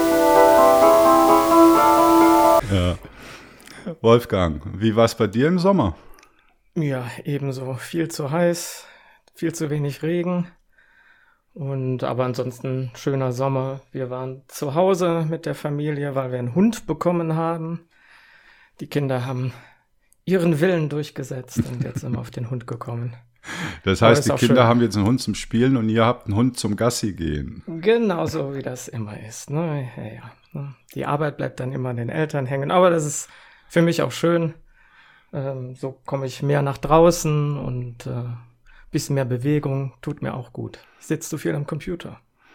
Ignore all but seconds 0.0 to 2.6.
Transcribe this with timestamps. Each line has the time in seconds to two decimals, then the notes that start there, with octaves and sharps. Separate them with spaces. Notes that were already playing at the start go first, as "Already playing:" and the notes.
Already playing: E4 G4 B4 E5
0.11 D4
0.35 G4 B4 E5
0.57 C4
0.81 E4 G#4 C#5
1.05 C4
1.28 E4 G#4 C#5
1.51 E4
1.75 A4 D5 F5
1.97 E4
2.21 A4 D5 F5
2.44 E4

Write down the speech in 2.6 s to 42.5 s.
Ja. Wolfgang, wie war es bei dir im Sommer? Ja, ebenso. Viel zu heiß, viel zu wenig Regen. Und aber ansonsten schöner Sommer. Wir waren zu Hause mit der Familie, weil wir einen Hund bekommen haben. Die Kinder haben ihren Willen durchgesetzt und jetzt sind wir auf den Hund gekommen. Das heißt, die Kinder schön. haben jetzt einen Hund zum Spielen und ihr habt einen Hund zum Gassi gehen. Genauso wie das immer ist. Ne? Ja, ja. Ne? Die Arbeit bleibt dann immer an den Eltern hängen. Aber das ist für mich auch schön. Ähm, so komme ich mehr nach draußen und äh, bisschen mehr Bewegung tut mir auch gut. Sitzt du viel am Computer?